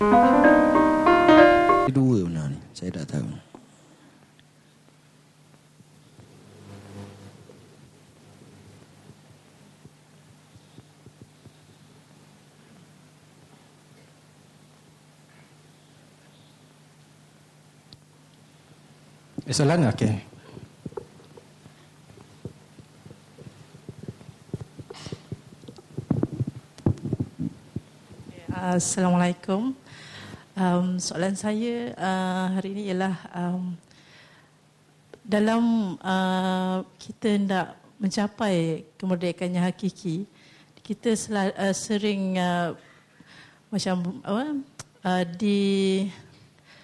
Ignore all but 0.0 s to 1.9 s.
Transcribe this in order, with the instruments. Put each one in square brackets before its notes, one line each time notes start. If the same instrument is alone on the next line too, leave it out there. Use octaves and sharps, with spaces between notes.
[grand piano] G#3
[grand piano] B3 [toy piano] F5
[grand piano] C4
D4
[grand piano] D#4 [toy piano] D5
[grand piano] D#4 [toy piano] G4
[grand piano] F4 [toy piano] G4
[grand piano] D#4
[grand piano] F4 [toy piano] D5
[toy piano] G4